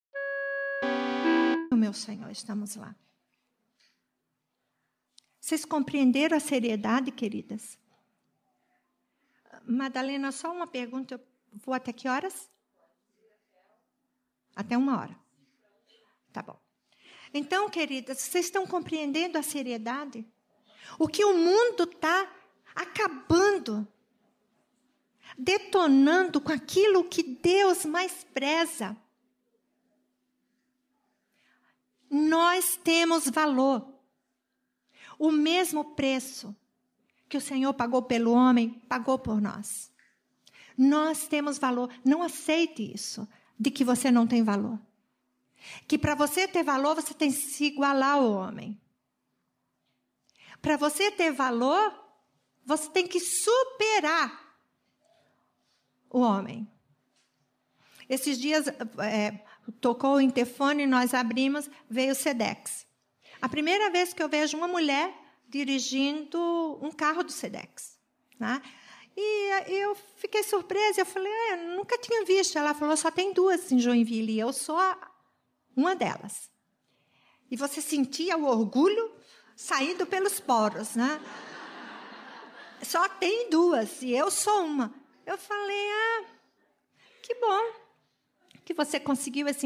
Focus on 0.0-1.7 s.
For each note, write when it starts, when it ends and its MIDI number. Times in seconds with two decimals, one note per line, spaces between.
0.15 0.95 73
0.82 1.54 59
0.82 1.54 61
0.82 1.54 67
1.24 1.64 64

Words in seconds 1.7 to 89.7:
o meu Senhor estamos lá. Vocês compreenderam a seriedade, queridas? Madalena, só uma pergunta. Eu vou até que horas? Até uma hora. Tá bom. Então, queridas, vocês estão compreendendo a seriedade? O que o mundo está acabando, detonando com aquilo que Deus mais preza. Nós temos valor. O mesmo preço que o Senhor pagou pelo homem, pagou por nós. Nós temos valor. Não aceite isso, de que você não tem valor. Que para você ter valor, você tem que se igualar ao homem. Para você ter valor, você tem que superar o homem. Esses dias é, tocou o interfone, nós abrimos, veio o Sedex. A primeira vez que eu vejo uma mulher dirigindo um carro do Sedex. Né? E eu fiquei surpresa, eu falei, ah, eu nunca tinha visto. Ela falou, só tem duas em Joinville, e eu sou uma delas. E você sentia o orgulho saindo pelos poros, né? Só tem duas, e eu sou uma. Eu falei, ah, que bom que você conseguiu esse